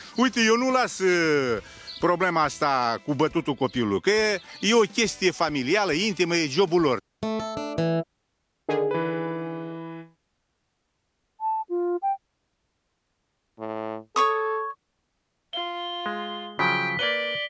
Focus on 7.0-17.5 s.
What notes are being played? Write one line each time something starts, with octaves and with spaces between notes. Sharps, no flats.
A3
A4
D4
E3
D3 D#3 G#4
E3 B4
A5
F4
G5
A2
A4 C#5 C#6 D#6
F4 G7
G#3
C#3 F3 F#3 G5 B6
A#3 B4 D5 G7